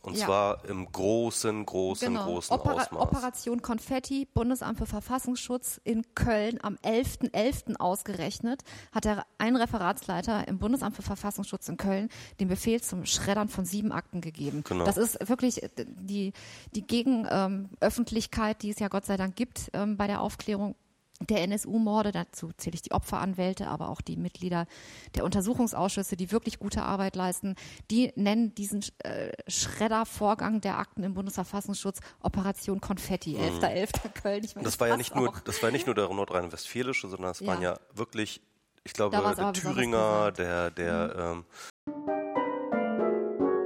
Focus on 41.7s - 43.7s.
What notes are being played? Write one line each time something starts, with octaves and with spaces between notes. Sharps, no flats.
D4
D4 G4 D#5 G5
C4 D4 B4 C5 A#5 B5
A3 B3 B4 D5 F5
F4 F#4 G#4 A#4 E5
C#4 F#4 G#4 A#4 C#5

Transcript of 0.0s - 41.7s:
Und Ja. zwar im großen, großen, großen Opera Ausmaß. Operation Konfetti, Bundesamt für Verfassungsschutz in Köln am 11.11. ausgerechnet, hat der ein Referatsleiter im Bundesamt für Verfassungsschutz in Köln den Befehl zum Schreddern von sieben Akten gegeben. Genau. Das ist wirklich äh, die, die Gegenöffentlichkeit, ähm, die es ja Gott sei Dank gibt ähm, bei der Aufklärung der NSU-Morde, dazu zähle ich die Opferanwälte, aber auch die Mitglieder der Untersuchungsausschüsse, die wirklich gute Arbeit leisten, die nennen diesen äh, Schreddervorgang der Akten im Bundesverfassungsschutz Operation Konfetti, 11.11. Köln. Ich meine, Mhm. Das war ja nicht nur, das war nicht nur der nordrhein-westfälische, sondern es Ja. waren ja wirklich, ich glaube, der Thüringer, der, der, ähm,